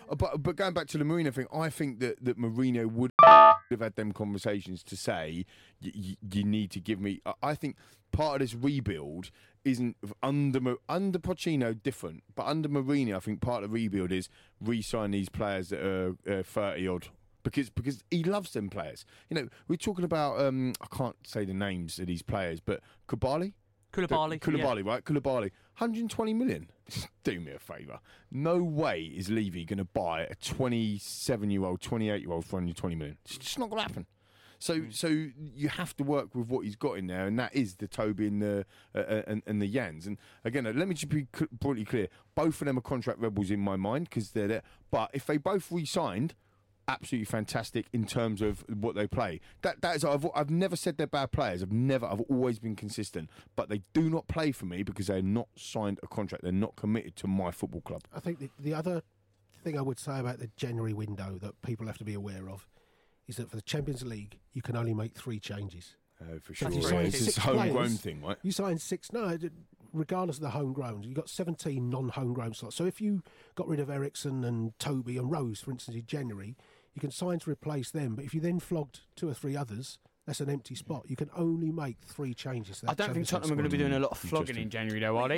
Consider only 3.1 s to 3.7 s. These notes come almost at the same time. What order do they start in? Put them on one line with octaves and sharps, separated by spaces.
D6 E5 A5 D#6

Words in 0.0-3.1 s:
Uh, But but going back to the Mourinho thing, I think that, that Mourinho would